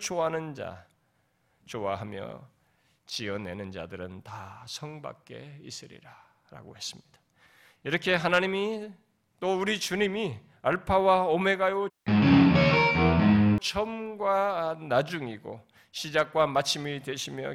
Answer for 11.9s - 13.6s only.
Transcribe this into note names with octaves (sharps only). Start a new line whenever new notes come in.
G#2
F2 C#3
D#2 C#5
A#4
E2
G#2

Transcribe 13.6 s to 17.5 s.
처음과 나중이고 시작과 마침이 되시며